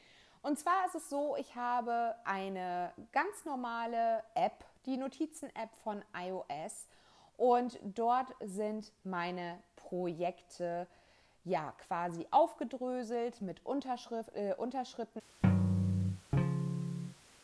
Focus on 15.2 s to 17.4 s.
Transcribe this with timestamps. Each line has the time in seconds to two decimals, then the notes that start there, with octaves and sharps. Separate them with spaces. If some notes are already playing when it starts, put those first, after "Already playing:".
15.43 G2 D#3 F#3
16.33 C#3 F3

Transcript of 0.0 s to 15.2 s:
Und zwar ist es so, ich habe eine ganz normale App, die Notizen-App von iOS und dort sind meine Projekte ja quasi aufgedröselt mit Unterschrift, äh, Unterschritten.